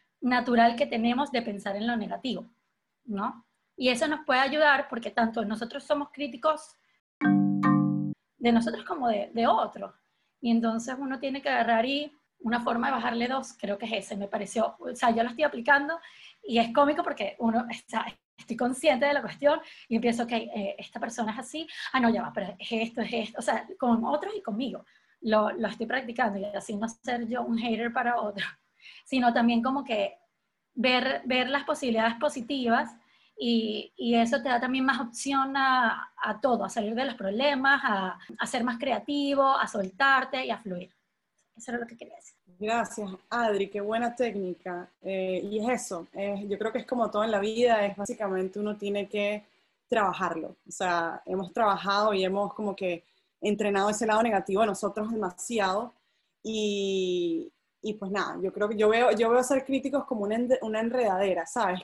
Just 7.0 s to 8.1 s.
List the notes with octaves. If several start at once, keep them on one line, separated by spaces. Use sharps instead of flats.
D3 G3 A#3 D4
D3 G3 A#3 D4 C6 D6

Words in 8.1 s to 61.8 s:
de nosotros como de, otros. Y entonces uno tiene que agarrar y una forma de bajarle dos, creo que es ese, me pareció, o sea, yo lo estoy aplicando y es cómico porque uno está, estoy consciente de la cuestión y empiezo, que eh, esta persona es así, ah, no, ya va, pero es esto, es esto, o sea, con otros y conmigo, lo, lo estoy practicando y así no ser yo un hater para otro, sino también como que ver, ver las posibilidades positivas y, y, eso te da también más opción a, a, todo, a salir de los problemas, a, a ser más creativo, a soltarte y a fluir. Eso era lo que quería decir. Gracias, Adri, qué buena técnica. Eh, y es eso, yo creo que es como todo en la vida, es básicamente uno tiene que trabajarlo. O sea, hemos trabajado y hemos como que entrenado ese lado negativo nosotros demasiado. Y, y pues nada, yo creo que yo veo, yo veo ser críticos como una, una, enredadera, ¿sabes?